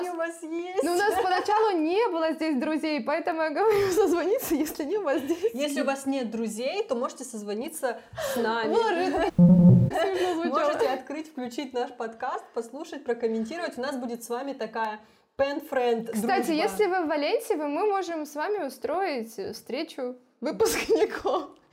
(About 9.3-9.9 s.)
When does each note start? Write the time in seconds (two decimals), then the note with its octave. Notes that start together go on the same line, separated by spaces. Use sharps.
9.38 F3
9.48 F#3
9.59 F3
9.69 B2